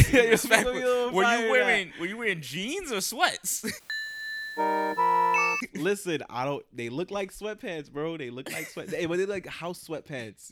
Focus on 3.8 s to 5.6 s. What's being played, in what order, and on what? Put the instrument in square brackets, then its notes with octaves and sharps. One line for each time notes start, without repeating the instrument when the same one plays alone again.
[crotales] A6
[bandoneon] G3 D#4 A#4
[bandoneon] F3 A#4 E6 [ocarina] B5
[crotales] D6 C#7 E7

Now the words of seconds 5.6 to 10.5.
listen, I don't. They look like sweatpants, bro. They look like sweat. they, but they're like house sweatpants.